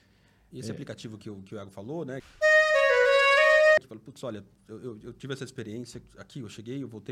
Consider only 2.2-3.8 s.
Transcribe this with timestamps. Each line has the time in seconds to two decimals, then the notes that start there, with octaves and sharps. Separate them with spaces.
2.41 D#5
2.74 C#5
2.90 B4
3.06 C#5
3.38 D#5